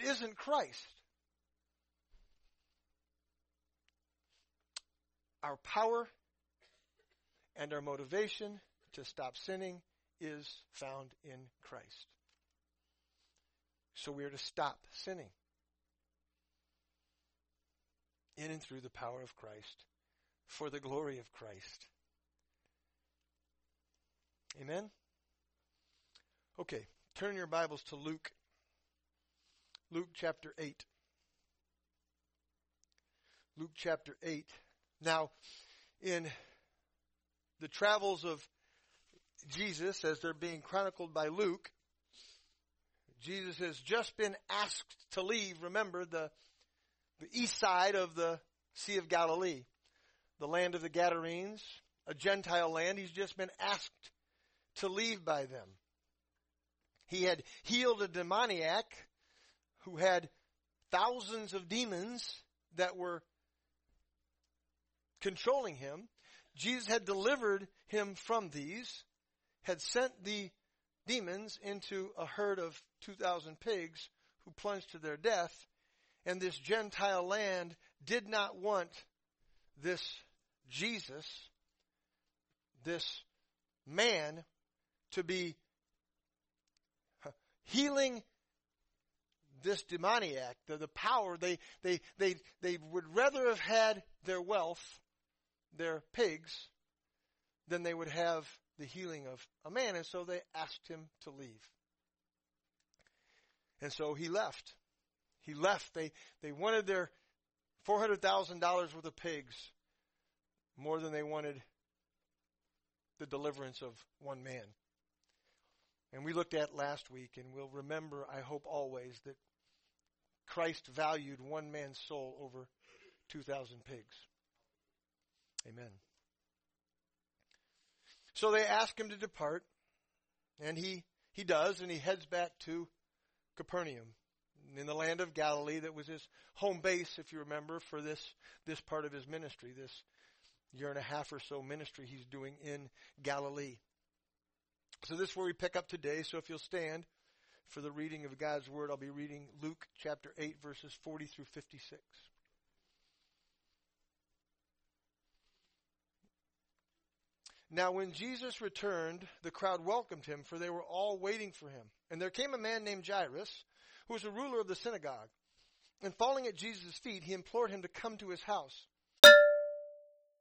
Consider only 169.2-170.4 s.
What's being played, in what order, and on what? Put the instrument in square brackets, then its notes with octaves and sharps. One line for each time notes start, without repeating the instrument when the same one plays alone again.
[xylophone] D5 F6 A6